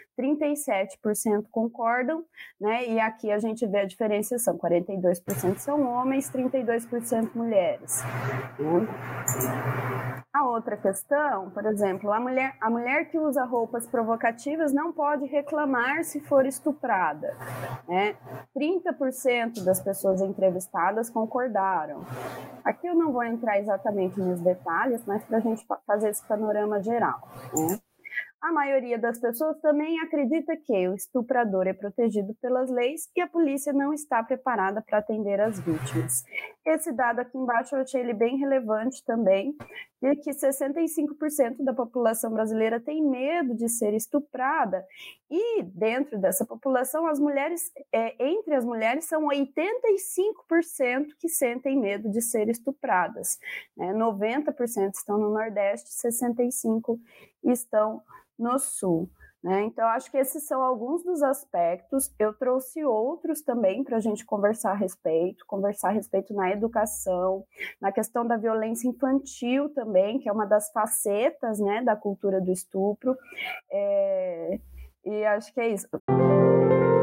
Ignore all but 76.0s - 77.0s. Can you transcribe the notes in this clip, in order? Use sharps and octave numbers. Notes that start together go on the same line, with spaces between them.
C3 F3 A3 G4
C5
D5
A#4
A4
C5
A#4